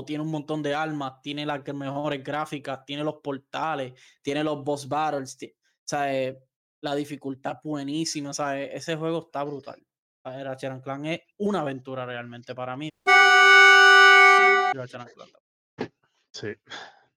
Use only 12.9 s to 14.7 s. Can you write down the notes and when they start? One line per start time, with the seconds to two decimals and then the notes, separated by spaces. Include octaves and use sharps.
13.07 G4 F#5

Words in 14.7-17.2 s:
Ratchet and Clank. Sí.